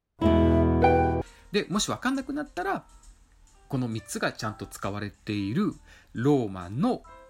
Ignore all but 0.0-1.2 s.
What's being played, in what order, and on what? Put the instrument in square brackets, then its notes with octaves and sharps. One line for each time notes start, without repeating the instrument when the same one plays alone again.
[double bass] E2 [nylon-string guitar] B2 G#3 E4 [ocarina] E5
[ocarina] G4 [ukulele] B4 G5